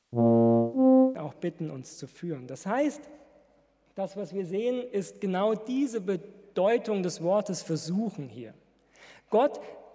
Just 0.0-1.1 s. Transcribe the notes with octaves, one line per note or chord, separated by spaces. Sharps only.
A#2
C4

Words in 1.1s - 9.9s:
auch bitten, uns zu führen. Das heißt, das, was wir sehen, ist genau diese Bedeutung des Wortes versuchen hier. Gott